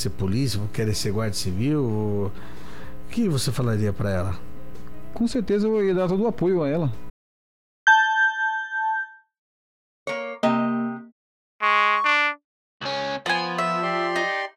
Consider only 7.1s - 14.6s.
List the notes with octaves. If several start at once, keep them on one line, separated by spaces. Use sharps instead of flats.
A5 G6
A#3 C#5
C3 A#3 G4 D#5
G#3 C#6
D4
C#2 C#4
F3 B3 G#5 A5
E5
G4 D5 C6
D#4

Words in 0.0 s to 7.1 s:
ser polícia, vou querer ser guarda civil, o que você falaria para ela? Com certeza eu ia dar todo o apoio a ela,